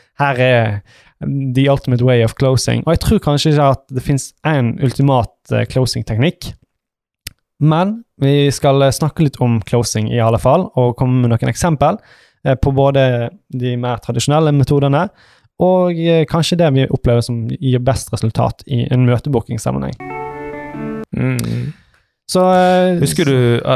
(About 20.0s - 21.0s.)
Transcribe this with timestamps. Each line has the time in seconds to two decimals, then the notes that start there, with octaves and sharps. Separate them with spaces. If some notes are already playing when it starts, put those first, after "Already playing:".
Already playing: C#3 F#4
20.10 A4
20.31 D4
20.53 D4
20.73 D3 A3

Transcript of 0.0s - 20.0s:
Her er the ultimate way of closing. Og jeg tror kanskje ikke at det finnes én ultimat eh, closing-teknikk. Men vi skal eh, snakke litt om closing i alle fall, og komme med noen eksempel eh, på både de mer tradisjonelle metodene og kanskje det vi opplever som gir best resultat i en møtebookingsammenheng.